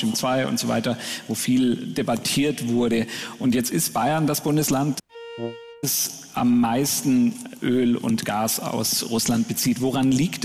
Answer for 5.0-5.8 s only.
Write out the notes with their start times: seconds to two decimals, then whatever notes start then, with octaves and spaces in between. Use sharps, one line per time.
5.10 A#4
5.38 A#2